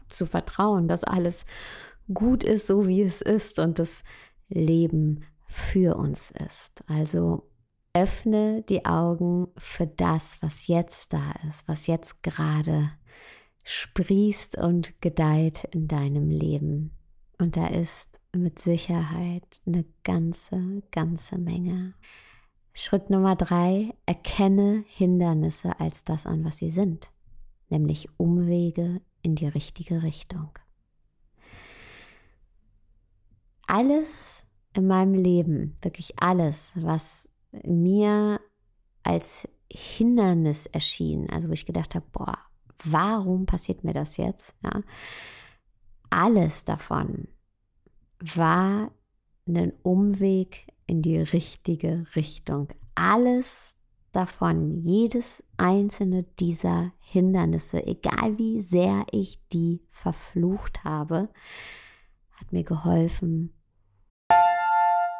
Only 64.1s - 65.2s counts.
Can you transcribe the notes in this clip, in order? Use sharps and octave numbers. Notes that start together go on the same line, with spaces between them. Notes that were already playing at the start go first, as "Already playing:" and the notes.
F5 A5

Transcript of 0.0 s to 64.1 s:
zu vertrauen, dass alles gut ist, so wie es ist und das Leben für uns ist. Also öffne die Augen für das, was jetzt da ist, was jetzt gerade sprießt und gedeiht in deinem Leben. Und da ist mit Sicherheit eine ganze, ganze Menge. Schritt Nummer drei, erkenne Hindernisse als das an, was sie sind, nämlich Umwege in die richtige Richtung. Alles in meinem Leben, wirklich alles, was mir als Hindernis erschien, also wo ich gedacht habe, boah, warum passiert mir das jetzt? Ja, alles davon war ein Umweg in die richtige Richtung. Alles davon, jedes einzelne dieser Hindernisse, egal wie sehr ich die verflucht habe, hat mir geholfen,